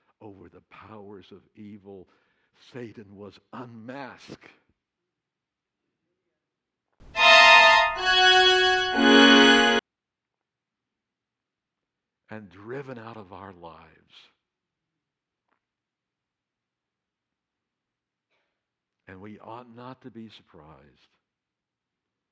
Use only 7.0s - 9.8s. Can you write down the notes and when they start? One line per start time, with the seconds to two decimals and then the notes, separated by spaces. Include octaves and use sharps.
7.17 E5 F5 A5 A#5 C6 D#6
7.98 F#4 F#6 G#6
8.94 A#3 C#4 F4 G#4 F#6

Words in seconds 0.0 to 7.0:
over the powers of evil. Satan was unmasked.